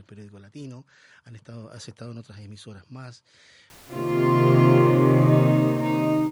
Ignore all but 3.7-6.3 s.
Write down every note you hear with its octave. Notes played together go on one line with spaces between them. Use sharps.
C3 D#3 A#3 C#4 F4
D#4
D#4